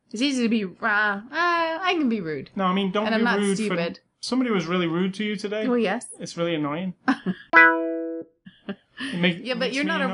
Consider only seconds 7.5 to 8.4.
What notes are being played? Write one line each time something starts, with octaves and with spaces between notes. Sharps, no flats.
E4 B4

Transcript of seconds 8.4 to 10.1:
It make- Yeah, but makes you're me not annoyed.